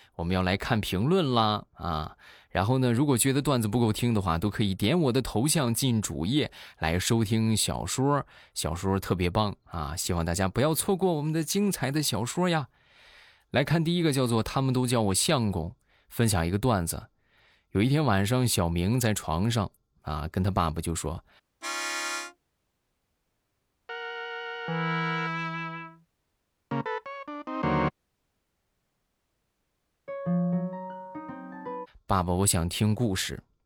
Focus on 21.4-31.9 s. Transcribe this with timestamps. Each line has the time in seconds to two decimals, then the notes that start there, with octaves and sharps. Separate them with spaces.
21.64 C#4 D#4 F4
23.89 A#4 F#5
24.68 E3 E4
26.71 C#3 A#3
26.86 A4 B4
27.06 C#5
27.28 D4
27.47 C4 D#4
27.63 D#2 D3 F#3 A#3 C5 C#5
30.08 C#5
30.26 F3
30.52 F#3
30.73 A#5
30.90 F#6
31.15 D#4
31.28 C4
31.52 A5
31.65 B4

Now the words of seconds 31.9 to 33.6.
：“爸爸，我想听故事。”